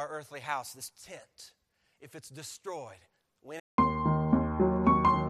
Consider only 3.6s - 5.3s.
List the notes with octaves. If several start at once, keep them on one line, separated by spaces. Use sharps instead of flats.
D#2 C6
D#3
D#2
F#3
D#2 C#6
C6
D#3